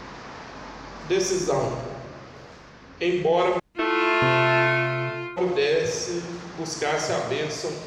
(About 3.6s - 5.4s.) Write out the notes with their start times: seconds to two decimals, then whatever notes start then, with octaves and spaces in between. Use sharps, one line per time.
3.79 A3 E4 F4
4.22 C3